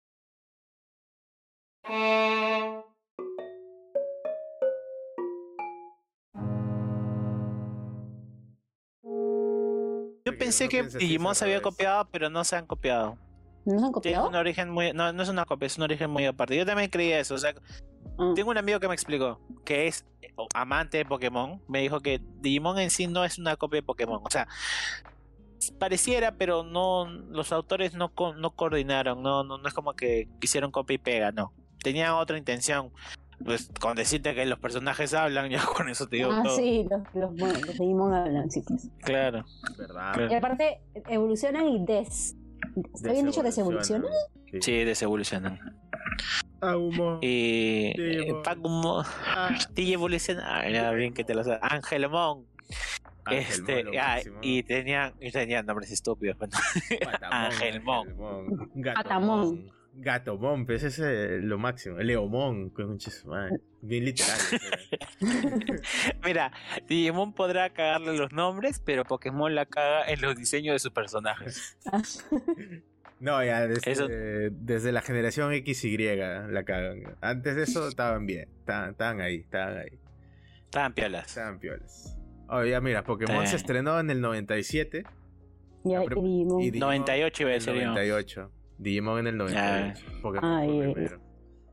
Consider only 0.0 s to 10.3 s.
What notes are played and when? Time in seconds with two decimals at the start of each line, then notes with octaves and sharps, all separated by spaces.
1.90 A3 E5
3.19 F#4
3.39 E5
3.95 C#5
4.25 D#5
4.62 C5
5.18 F4
5.59 G#5
6.35 G#2 B2
9.06 A#3 G#4